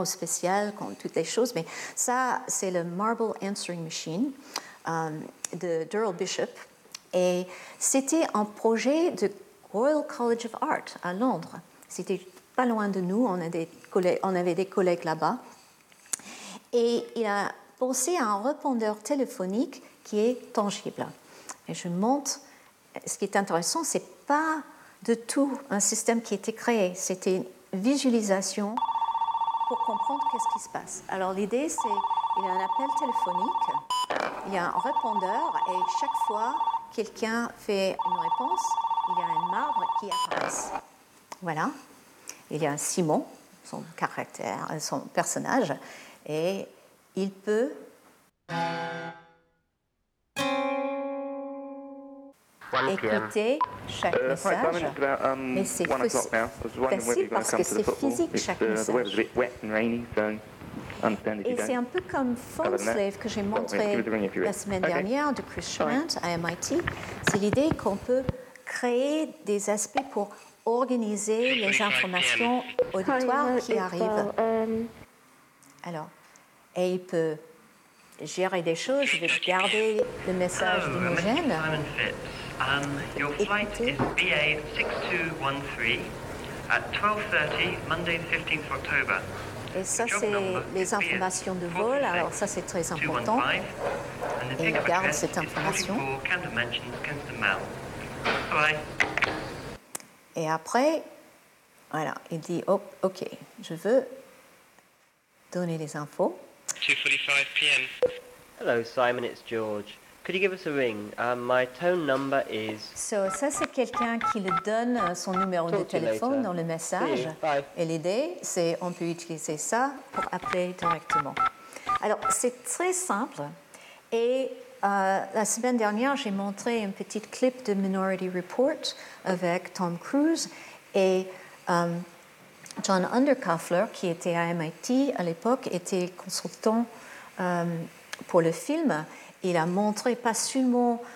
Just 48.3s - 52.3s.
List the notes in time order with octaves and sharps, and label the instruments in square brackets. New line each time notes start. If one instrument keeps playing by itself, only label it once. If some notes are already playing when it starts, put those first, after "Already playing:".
[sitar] C3 E3 F3
[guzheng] C4 C#4 G#5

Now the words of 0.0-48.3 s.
spécial, toutes les choses, mais ça c'est le Marble Answering Machine euh, de Durrell Bishop. Et c'était un projet de Royal College of Art à Londres. C'était pas loin de nous, on, on avait des collègues là-bas. Et il a pensé à un répondeur téléphonique qui est tangible. Et je montre, ce qui est intéressant, c'est pas de tout un système qui était créé. C'était une visualisation pour comprendre qu'est-ce qui se passe. Alors l'idée, c'est il y a un appel téléphonique, il y a un répondeur et chaque fois quelqu'un fait une réponse, il y a un marbre qui apparaît. Voilà. Il y a un Simon, son caractère, son personnage, et il peut